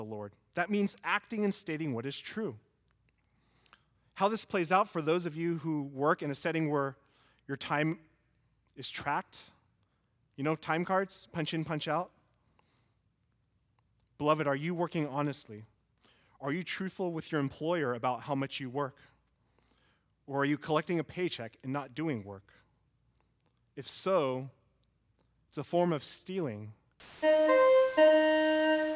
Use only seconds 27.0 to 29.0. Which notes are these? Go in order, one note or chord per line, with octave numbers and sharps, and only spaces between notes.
D#4
C5
D#4